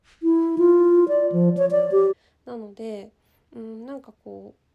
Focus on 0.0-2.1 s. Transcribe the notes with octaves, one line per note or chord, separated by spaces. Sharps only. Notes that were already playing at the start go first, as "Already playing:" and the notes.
E4
F4
D5
F3
C#5
D5
G4